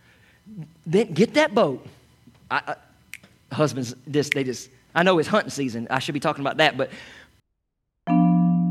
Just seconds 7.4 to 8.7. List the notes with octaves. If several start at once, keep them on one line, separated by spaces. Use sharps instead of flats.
F3 B3 D4